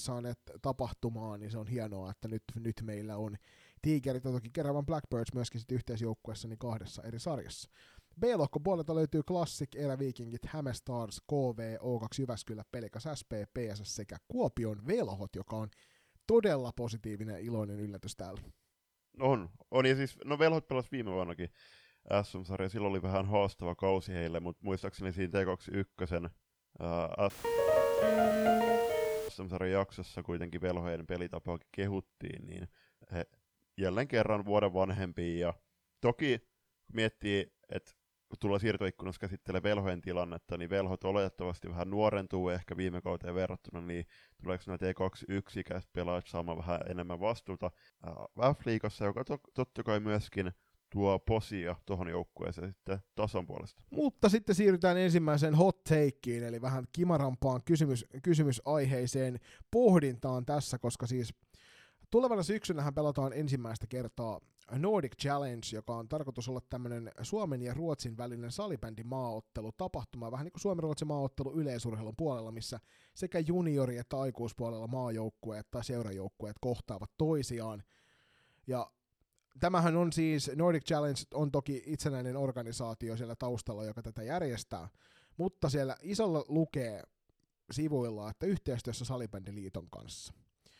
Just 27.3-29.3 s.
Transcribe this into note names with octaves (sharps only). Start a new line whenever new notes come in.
A#4
C#5
D#5
A#4 C#5
C#5
A3 D#5
F5
D#5
A3
F5
A#4
F5
A4 D#5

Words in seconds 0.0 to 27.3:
saaneet tapahtumaan, niin se on hienoa, että nyt, nyt meillä on Tigerit ja toki Keravan Blackbirds myöskin sit yhteisjoukkueessa niin kahdessa eri sarjassa. B-lohko puolelta löytyy Classic, Eräviikingit, Häme Stars, KV, O2 Jyväskylä, Pelikas SP, PSS sekä Kuopion Velhot, joka on todella positiivinen ja iloinen yllätys täällä. On, on. Ja siis, no Velhot pelasi viime vuonnakin SM-sarja, silloin oli vähän haastava kausi heille, mutta muistaakseni siinä T21 uh,